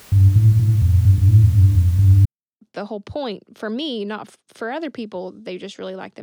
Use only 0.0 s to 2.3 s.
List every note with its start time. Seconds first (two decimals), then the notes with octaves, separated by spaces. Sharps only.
0.12 G2
0.36 A2
0.59 A2
0.82 F2
1.05 G2
1.18 G2
1.28 A2
1.43 F2
1.53 G2
1.75 F2
1.99 G2